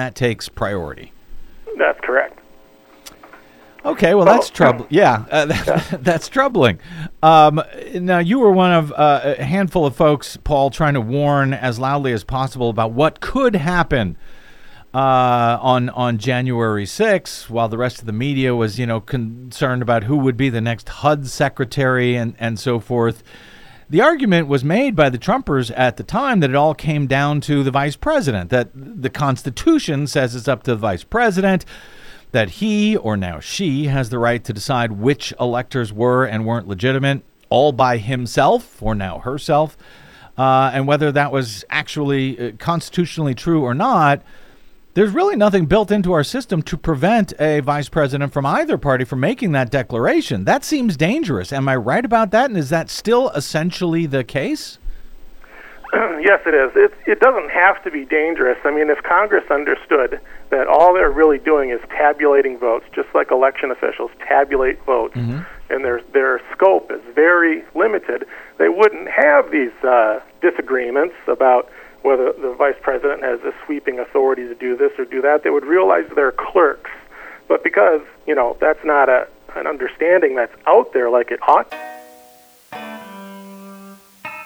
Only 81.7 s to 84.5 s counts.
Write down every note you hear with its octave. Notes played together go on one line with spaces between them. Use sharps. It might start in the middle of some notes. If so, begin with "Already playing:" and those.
B3 D#4 F#4
A3 D4 F#4 B4
G3
D#4 A5 E6